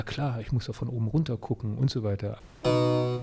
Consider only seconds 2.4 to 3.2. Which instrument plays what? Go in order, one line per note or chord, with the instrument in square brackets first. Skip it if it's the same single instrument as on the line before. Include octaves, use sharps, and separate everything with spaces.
[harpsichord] B2 [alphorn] D#4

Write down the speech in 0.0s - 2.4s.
klar, ich muss da von oben runter gucken und so weiter.